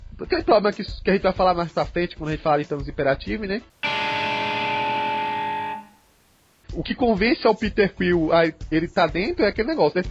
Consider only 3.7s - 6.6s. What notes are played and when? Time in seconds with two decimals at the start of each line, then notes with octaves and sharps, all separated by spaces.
3.84 G#3 D4